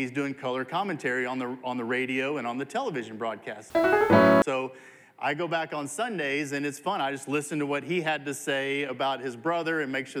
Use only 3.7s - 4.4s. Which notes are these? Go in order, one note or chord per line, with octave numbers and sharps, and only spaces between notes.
E4
F#4
G#4
A4
A2 F#3 C#4 E4 B4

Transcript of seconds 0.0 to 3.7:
He's doing color commentary on the, on the radio and on the television broadcast.